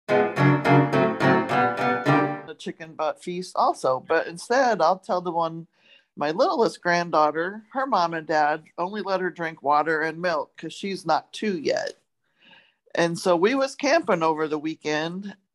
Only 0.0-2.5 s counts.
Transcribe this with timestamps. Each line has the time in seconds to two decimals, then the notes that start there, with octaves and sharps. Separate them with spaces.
0.08 A2 F3 G#3 B3
0.36 F#2 C#3 F#3 A#3 D4
0.65 F#2 C#3 F#3 A#3 D4
0.93 A2 F#3 A3 C4
1.20 A2 F#3 A3 C4
1.49 A#2 G3 B3
1.77 A#2 G3 B3
2.06 D3 G3 A#3 D#4 G4